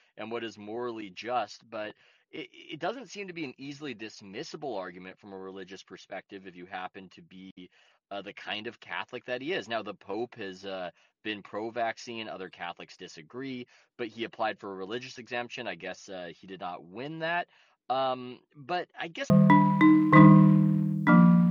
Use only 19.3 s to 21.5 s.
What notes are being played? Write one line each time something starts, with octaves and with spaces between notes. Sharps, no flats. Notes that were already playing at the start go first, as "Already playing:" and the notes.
Already playing: D#3 G3
D4
D#4
D#3 G3 D4 D#4
F3 A#3 D4